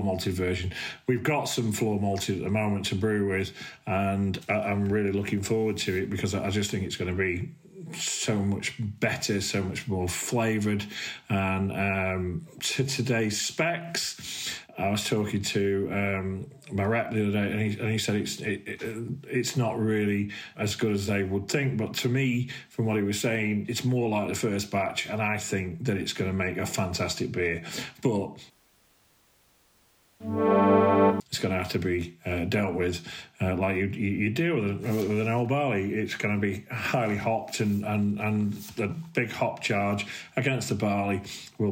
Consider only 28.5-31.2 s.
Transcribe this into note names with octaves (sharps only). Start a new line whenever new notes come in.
G2 A3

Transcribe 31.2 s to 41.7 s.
it's going to have to be uh, dealt with uh, like you, you, deal with, with, an old barley. It's going to be highly hopped, and and and the big hop charge against the barley will